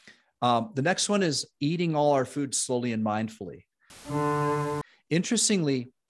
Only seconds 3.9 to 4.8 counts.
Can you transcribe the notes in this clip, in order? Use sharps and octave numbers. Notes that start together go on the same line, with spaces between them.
D3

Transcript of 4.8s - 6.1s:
Interestingly,